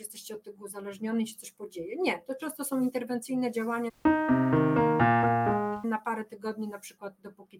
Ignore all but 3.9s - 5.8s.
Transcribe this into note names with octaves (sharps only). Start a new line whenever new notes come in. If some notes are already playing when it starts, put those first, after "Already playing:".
D#4
C3
D#3
A#3
A#2
A#2
G#3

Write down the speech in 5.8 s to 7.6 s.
na parę tygodni, na przykład dopóki